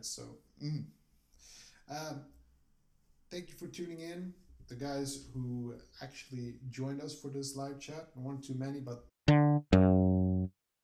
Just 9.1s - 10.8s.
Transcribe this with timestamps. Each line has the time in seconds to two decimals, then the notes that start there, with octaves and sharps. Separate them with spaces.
9.28 D3
9.73 F#2